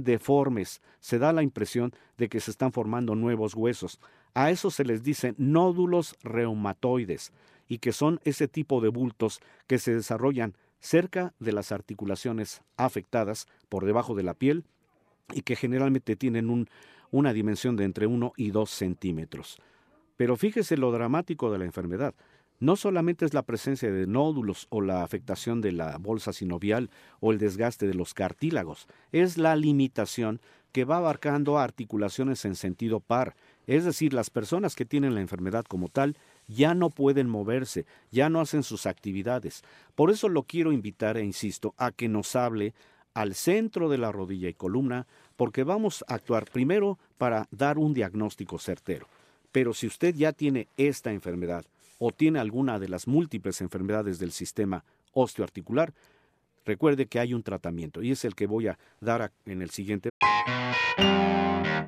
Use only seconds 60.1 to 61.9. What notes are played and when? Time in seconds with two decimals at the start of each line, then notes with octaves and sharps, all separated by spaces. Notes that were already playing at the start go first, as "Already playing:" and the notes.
60.22 A#4 G#5 C6 B6
60.47 B2
60.72 A#4 B4
60.98 F2 G3 F7
61.64 D#2